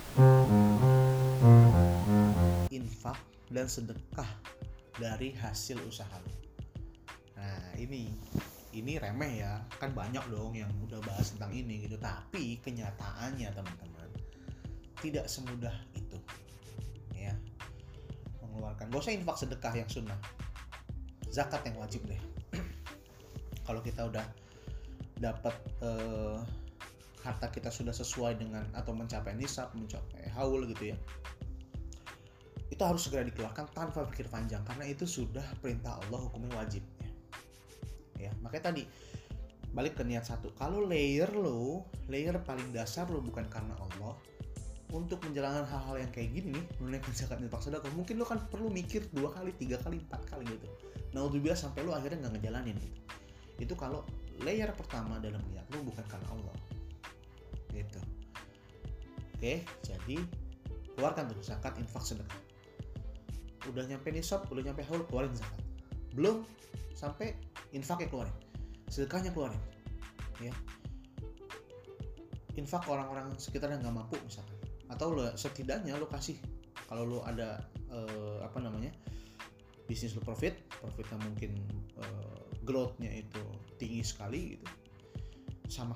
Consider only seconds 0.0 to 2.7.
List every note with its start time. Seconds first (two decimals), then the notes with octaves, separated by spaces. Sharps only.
0.16 C3
0.47 G#2
0.79 C3
1.41 A#2
1.72 F2
2.04 G#2
2.35 F2